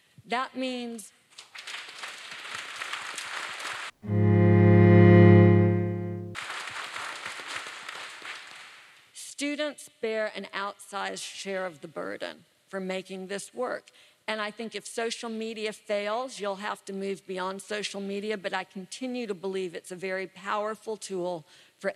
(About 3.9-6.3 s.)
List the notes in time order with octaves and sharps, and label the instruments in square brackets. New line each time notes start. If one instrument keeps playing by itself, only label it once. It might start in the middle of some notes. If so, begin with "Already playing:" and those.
[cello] G#2 F3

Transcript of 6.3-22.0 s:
students bear an outsized share of the burden for making this work. And I think if social media fails, you'll have to move beyond social media. But I continue to believe it's a very powerful tool for